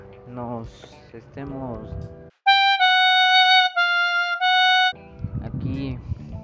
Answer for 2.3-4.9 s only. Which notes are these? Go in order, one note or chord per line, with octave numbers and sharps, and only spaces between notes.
G5
F#5
F5
F#5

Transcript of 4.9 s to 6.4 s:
aquí